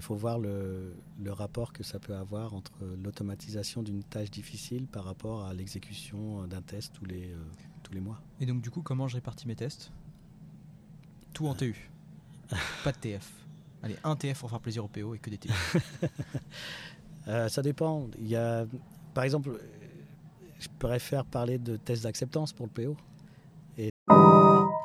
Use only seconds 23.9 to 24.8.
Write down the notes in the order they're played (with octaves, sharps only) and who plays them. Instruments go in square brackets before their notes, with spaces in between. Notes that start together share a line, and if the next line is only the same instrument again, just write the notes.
[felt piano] G#2 D3 E3 [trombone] G3 [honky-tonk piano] D#5 A#5 B5 [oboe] D#6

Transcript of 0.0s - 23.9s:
il faut voir le, le rapport que ça peut avoir entre l'automatisation d'une tâche difficile par rapport à l'exécution d'un test tous les, euh, tous les mois. Et donc du coup, comment je répartis mes tests? Tout en TU, pas de TF. Allez, un TF pour faire plaisir au PO et que des TU. Euh, ça dépend. Il y a, par exemple, euh, je préfère parler de tests d'acceptance pour le PO. Et